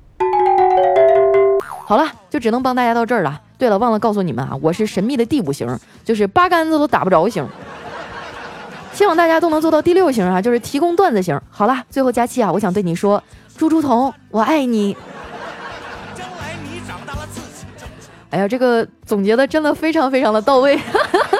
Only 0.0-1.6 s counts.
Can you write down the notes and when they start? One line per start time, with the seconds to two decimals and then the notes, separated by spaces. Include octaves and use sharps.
0.20 F#4 A5
0.33 G#5
0.40 F#4
0.46 G5
0.58 F#4 F#5
0.71 F#5
0.77 C#5
0.83 F5
0.96 G4 E5
1.09 F5
1.15 G4
1.34 G4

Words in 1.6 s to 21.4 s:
好了，就只能帮大家到这儿了。对了，忘了告诉你们啊，我是神秘的第五型，就是八竿子都打不着型。希望大家都能做到第六型啊，就是提供段子型。好了，最后佳期啊，我想对你说。猪猪头，我爱你。将来你长大了自己哎呀，这个总结的真的非常非常的到位，